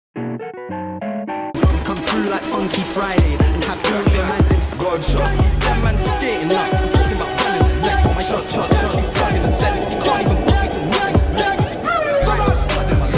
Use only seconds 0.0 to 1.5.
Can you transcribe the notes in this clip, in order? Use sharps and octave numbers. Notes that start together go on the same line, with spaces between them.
B2 A#3 D4 E4 F#4 G#4
A4 A#4 F#5
F#4 B4
F#2 D#4 C5 A5
G#3 A3 C#5 E5 F5
D#4 F#4 D5 G5 A5